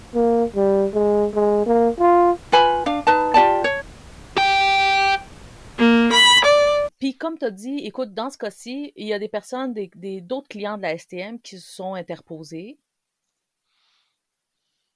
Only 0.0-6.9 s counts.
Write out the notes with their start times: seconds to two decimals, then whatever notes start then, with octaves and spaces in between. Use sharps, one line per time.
0.15 A#3
0.56 G3
0.94 G#3
1.34 G#3
1.66 A#3
1.99 F4
2.52 F4 B4 G#5 B5
2.86 D4 F5
3.07 D#4 B4 A5
3.34 F4 G4 D5 A5
3.64 C#5
4.37 G4 G5
5.79 A#3
6.13 B5
6.46 D5